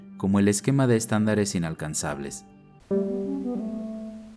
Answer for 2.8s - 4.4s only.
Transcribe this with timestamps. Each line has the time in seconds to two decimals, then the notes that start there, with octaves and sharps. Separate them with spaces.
2.91 G3 A3
3.08 B3
3.25 C#4
3.43 B3
3.55 G3
3.60 A3